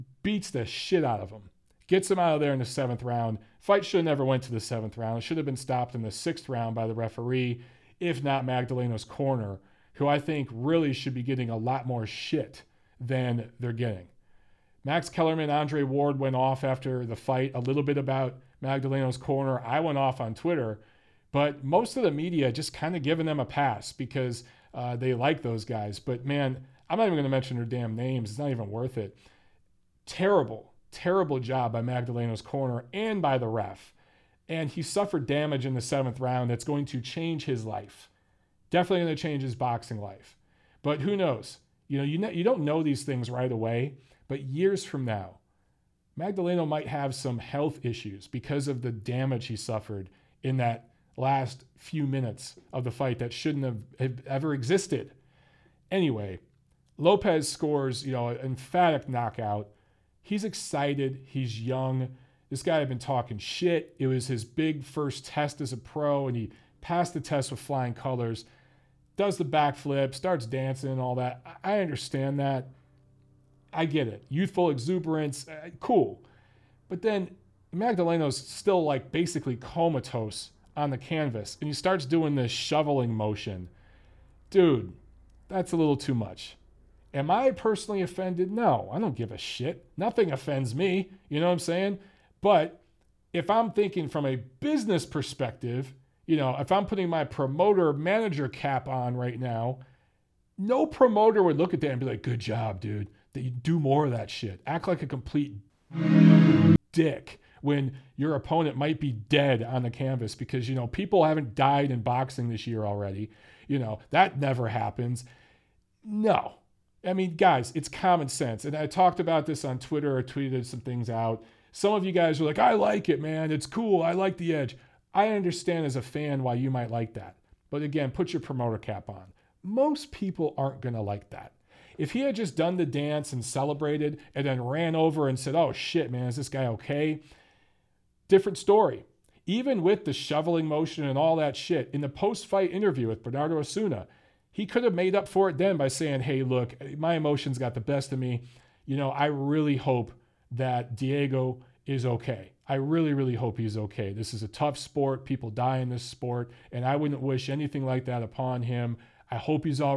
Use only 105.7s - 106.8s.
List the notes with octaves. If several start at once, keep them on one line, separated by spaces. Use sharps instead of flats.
C#3 E3 G#3 D#4
G#2 E3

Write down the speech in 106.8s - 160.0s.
dick when your opponent might be dead on the canvas because, you know, people haven't died in boxing this year already. You know, that never happens. No. I mean, guys, it's common sense. And I talked about this on Twitter or tweeted some things out. Some of you guys are like, I like it, man. It's cool. I like the edge. I understand as a fan why you might like that. But again, put your promoter cap on. Most people aren't going to like that. If he had just done the dance and celebrated and then ran over and said, Oh shit, man, is this guy okay? Different story. Even with the shoveling motion and all that shit, in the post fight interview with Bernardo Osuna, he could have made up for it then by saying, Hey, look, my emotions got the best of me. You know, I really hope that Diego is okay. I really, really hope he's okay. This is a tough sport. People die in this sport, and I wouldn't wish anything like that upon him. I hope he's all